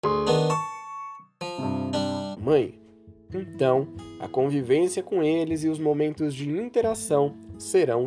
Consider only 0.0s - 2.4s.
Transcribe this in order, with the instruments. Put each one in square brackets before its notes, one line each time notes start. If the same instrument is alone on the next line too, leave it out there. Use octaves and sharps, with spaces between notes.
[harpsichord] D2 [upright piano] G#4 C6
[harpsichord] D#3 B3 D4
[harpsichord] A5 [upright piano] C#6
[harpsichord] F3
[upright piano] G2 C3
[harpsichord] G3 D4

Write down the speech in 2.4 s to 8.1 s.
mãe? Então, a convivência com eles e os momentos de interação serão